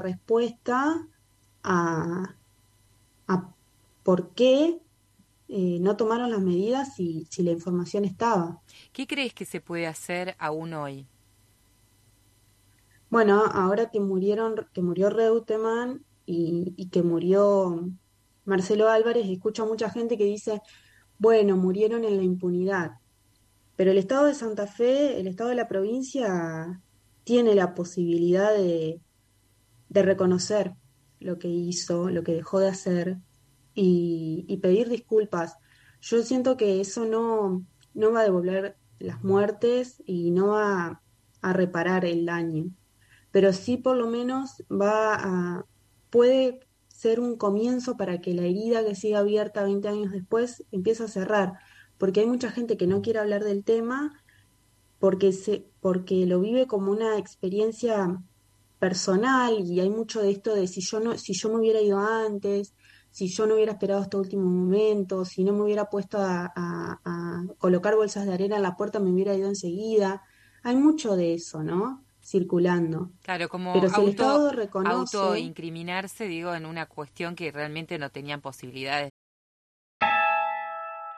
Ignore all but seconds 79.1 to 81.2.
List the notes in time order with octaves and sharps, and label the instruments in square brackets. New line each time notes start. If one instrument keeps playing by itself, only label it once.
[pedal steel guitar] E5 G#5 A5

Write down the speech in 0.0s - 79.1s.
respuesta a, a por qué eh, no tomaron las medidas si, si la información estaba. ¿Qué crees que se puede hacer aún hoy? Bueno, ahora que murieron, que murió Reutemann y, que murió Marcelo Álvarez, escucho a mucha gente que dice, bueno, murieron en la impunidad. Pero el Estado de Santa Fe, el Estado de la provincia, tiene la posibilidad de, de reconocer lo que hizo, lo que dejó de hacer y, pedir disculpas. Yo siento que eso no, no va a devolver las muertes y no va a reparar el daño pero sí por lo menos va a, puede ser un comienzo para que la herida que siga abierta 20 años después empiece a cerrar, porque hay mucha gente que no quiere hablar del tema porque, se, porque lo vive como una experiencia personal y hay mucho de esto de si yo no si yo me hubiera ido antes si yo no hubiera esperado hasta último momento si no me hubiera puesto a, a colocar bolsas de arena en la puerta me hubiera ido enseguida hay mucho de eso no circulando. Claro, como Pero auto, autoincriminarse, digo, en una cuestión que realmente no tenían posibilidades